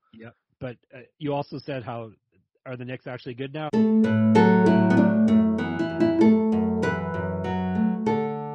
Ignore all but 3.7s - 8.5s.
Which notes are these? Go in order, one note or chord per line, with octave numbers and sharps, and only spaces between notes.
A3 A4
A2 B4
F#3 A4
A2 E4
B3
A3 D4
F#2 A3
E3 B3
E4
F#2
E4
A3 A4
F#2
E3 B4
F#2
F#3
A3
D3 A4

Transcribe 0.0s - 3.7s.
Yeah, but uh, you also said how are the Knicks actually good now?